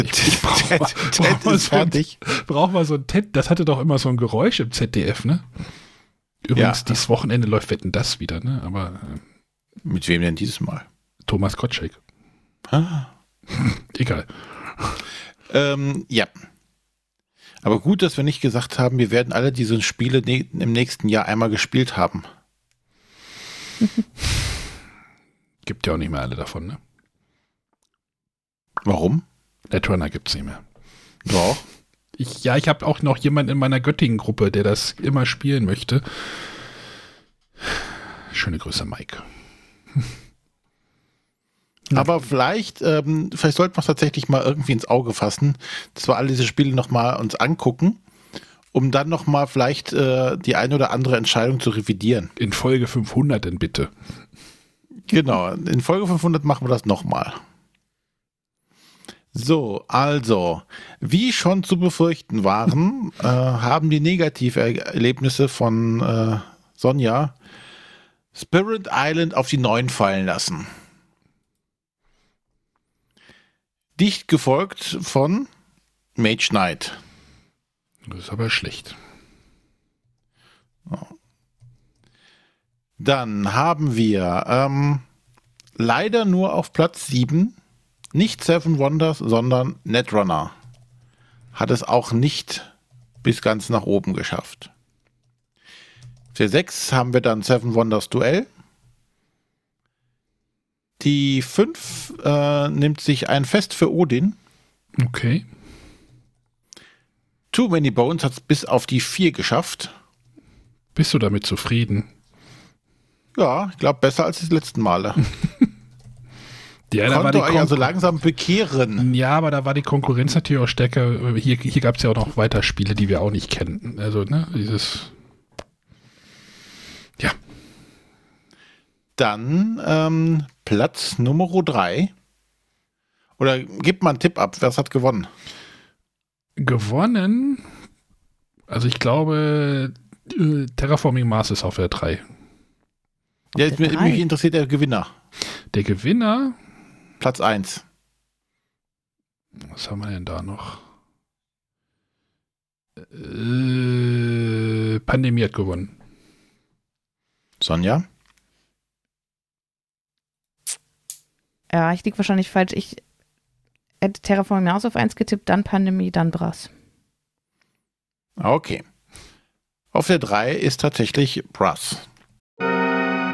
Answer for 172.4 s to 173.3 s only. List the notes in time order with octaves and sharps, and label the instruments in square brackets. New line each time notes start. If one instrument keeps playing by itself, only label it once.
[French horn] C3 [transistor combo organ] F#3 F#5 D#6 [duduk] A#4